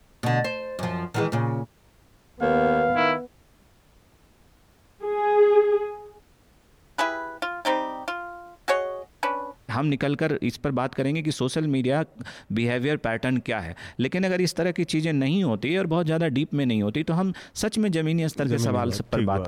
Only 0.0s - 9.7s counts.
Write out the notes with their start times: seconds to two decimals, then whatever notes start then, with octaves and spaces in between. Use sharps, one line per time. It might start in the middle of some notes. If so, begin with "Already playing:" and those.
0.23 B2 D3
0.44 C5
0.79 F#2 F3
1.14 D#3 E3 G#3
1.32 A#2 C#3
2.41 D#2 B3 F5
2.96 D#3 E4
5.04 G#4
6.98 E4 G4 G#4 B4
7.42 F4
7.65 G3 C4 D#4 G4
8.08 F4
8.68 F#4 G#4 C#5 D#5
9.23 C#4 D4 B4